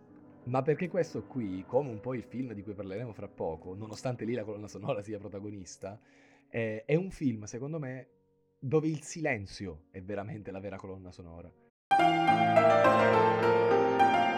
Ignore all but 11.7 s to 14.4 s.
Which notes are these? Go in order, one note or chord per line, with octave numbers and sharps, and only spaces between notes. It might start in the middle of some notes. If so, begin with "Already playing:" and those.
G5
E3 F5
A2 G5
A#3 E5
D5
A2 C5
A#4
F3 A4
A#2 A#4
C4 G4
A#2 G5
F5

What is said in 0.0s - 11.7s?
ma perché questo qui, come un po' il film di cui parleremo fra poco, nonostante lì la colonna sonora sia protagonista, eh, è un film, secondo me, dove il silenzio è veramente la vera colonna sonora.